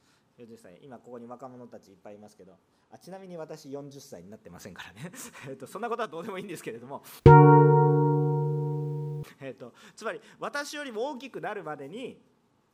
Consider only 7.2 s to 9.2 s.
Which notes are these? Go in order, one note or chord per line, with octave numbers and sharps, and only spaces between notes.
D3 F#4 A#4